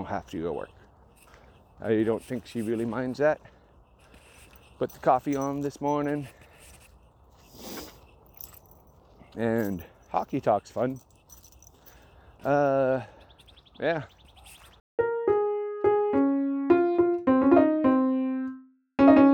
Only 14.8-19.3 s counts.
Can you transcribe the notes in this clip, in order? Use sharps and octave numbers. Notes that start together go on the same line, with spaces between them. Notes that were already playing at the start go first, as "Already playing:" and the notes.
A#4
G#4
G#4
C#4
F4
F4
C4
C#4
F4
D#4
C4
C#4
D#4
C#4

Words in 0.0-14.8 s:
have to go work. I don't think she really minds that. Put the coffee on this morning and hockey talk's fun. Uh, yeah.